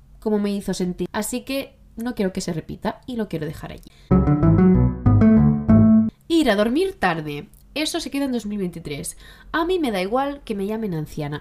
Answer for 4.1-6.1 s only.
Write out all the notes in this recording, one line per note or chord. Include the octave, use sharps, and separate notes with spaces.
C#2 C#3 F#3
D3
G#1 G#2 E3
F#3
B1 B2
G#1 G#2 B3
A3
D2 D3
A1 G#2 A3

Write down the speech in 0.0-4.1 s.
como me hizo sentir. Así que no quiero que se repita y lo quiero dejar allí.